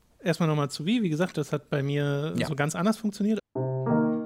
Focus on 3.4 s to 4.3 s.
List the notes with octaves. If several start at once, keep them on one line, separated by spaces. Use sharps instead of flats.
C3
D#3 A#3